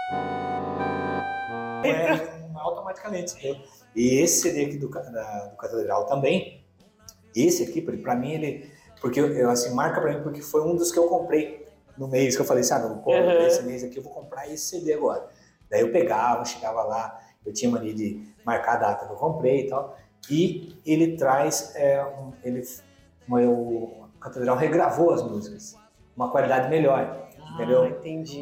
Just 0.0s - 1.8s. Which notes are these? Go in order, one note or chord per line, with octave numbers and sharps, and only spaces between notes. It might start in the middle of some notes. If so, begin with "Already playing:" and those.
Already playing: F#5
F#2 D3 G3 B3
G5
A#2 A#3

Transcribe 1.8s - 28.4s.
É, é, automaticamente. Entendeu? E esse CD aqui do, da, do Catedral também, esse aqui, para mim, ele. Porque eu, assim, marca para mim porque foi um dos que eu comprei no mês, que eu falei assim, ah, não, pô, uhum. esse mês aqui eu vou comprar esse CD agora. Daí eu pegava, chegava lá, eu tinha mania de marcar a data que eu comprei e tal. E ele traz, é, um, ele, uma, o Catedral regravou as músicas, uma qualidade melhor, ah, entendeu? entendi.